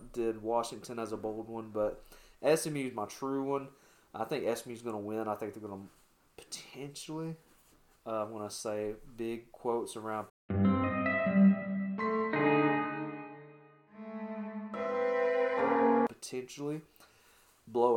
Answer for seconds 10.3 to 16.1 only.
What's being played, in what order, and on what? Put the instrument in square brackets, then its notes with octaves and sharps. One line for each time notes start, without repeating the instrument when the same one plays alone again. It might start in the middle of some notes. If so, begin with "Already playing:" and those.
[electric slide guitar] G2
C4
D#5
E5
G3
[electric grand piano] A3 C6 B6
[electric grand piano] D3 [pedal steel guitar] D#4 G#4
[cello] G#3 A3
[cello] C4 B4 [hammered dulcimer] E5
[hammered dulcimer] C#3 A#3 A5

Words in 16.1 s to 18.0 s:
potentially, blow